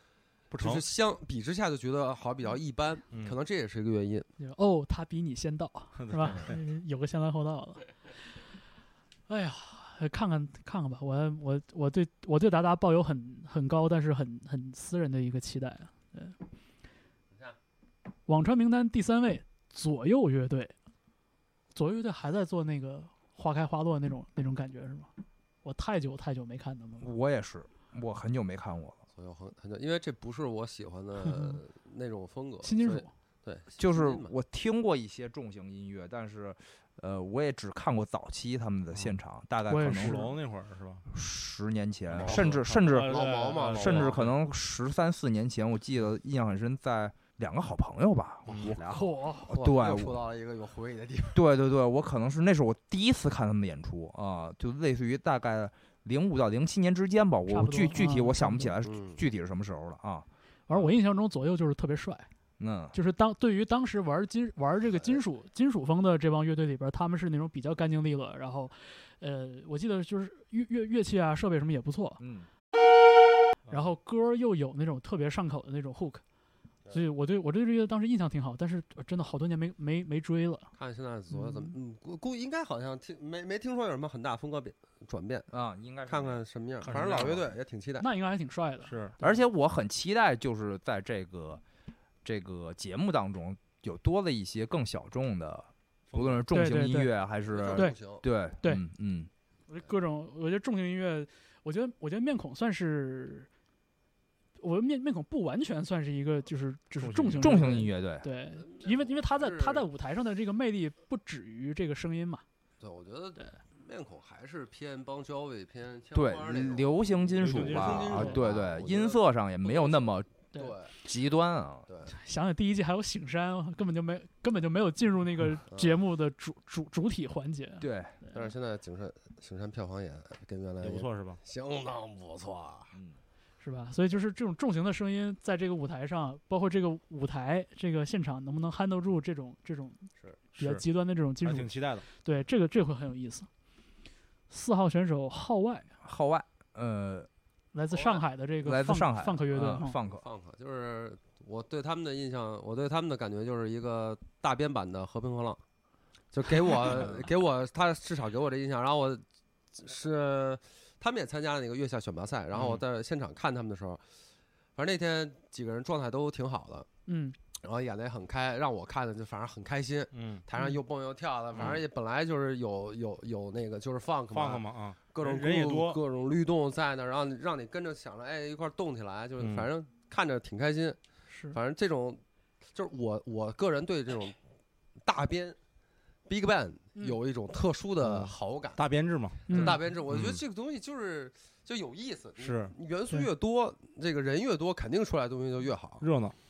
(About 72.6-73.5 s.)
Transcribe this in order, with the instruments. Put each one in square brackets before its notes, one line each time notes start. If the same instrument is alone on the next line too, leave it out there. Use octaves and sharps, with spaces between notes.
[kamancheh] A#4 F#5